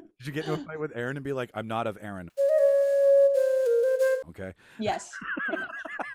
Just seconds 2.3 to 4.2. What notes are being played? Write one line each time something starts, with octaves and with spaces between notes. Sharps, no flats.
C#5
D#5
C#5
C5
A#4
C5
C5